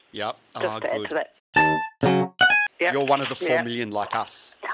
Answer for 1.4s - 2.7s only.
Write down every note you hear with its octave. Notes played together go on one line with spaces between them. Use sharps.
D#2 A5
C#3 F#3 C#4
F#5
G#5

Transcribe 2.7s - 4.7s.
Yep. You're one of the four yep. million like us.